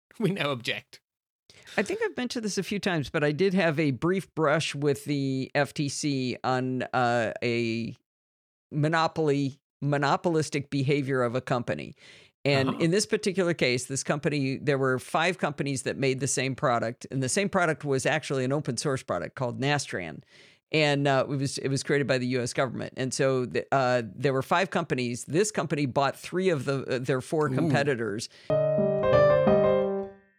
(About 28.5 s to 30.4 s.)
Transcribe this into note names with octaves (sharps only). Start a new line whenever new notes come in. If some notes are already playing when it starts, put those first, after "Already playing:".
Already playing: D3 D#5
G3
C5
D3 D5
C5
G3 D#5
C5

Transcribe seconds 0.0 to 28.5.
We now object. I think I've mentioned this a few times, but I did have a brief brush with the FTC on uh, a monopoly monopolistic behavior of a company. And Uh-huh. in this particular case, this company, there were five companies that made the same product, and the same product was actually an open source product called Nastran, and uh, it was it was created by the U.S. government. And so the, uh, there were five companies. This company bought three of the uh, their four competitors,